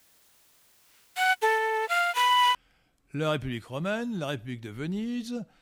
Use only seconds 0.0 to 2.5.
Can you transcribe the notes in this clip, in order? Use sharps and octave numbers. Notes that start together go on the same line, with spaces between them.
F#5
A4
F5
B5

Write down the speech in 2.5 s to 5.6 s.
la République romaine, la République de Venise,